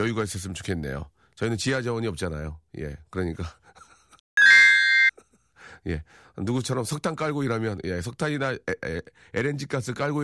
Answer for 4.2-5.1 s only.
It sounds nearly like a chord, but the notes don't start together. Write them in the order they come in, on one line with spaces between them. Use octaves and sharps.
G#6 G6 A#6 C7